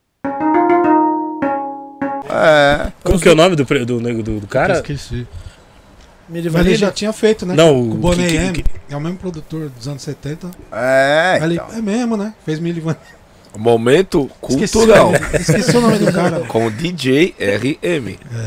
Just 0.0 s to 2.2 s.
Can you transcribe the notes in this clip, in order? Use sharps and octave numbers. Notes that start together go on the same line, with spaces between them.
C#4
D#4
F4
F4
D#4
C#4
C#4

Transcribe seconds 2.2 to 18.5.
É. Como que é o nome do, do, nego- do, do Cara, cara? esqueci. Ele Vanille? já tinha feito, né? Não, o o Bonnie que- que- M. que- É o mesmo produtor dos anos 70. É. Ali, então. é mesmo, né? Fez Milli Van... Momento cultural. esqueci o nome do cara. com DJ RM.